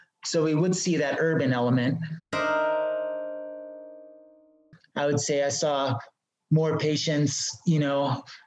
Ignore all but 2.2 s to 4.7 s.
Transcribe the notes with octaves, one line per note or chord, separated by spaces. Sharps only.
D4 D#4 A#4 C5 E5